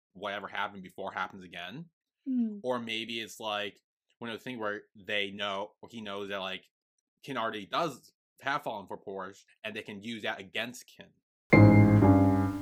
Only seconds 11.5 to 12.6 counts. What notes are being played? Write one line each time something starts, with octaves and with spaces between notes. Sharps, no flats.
A1 G#2 C5 C7
G2 C#4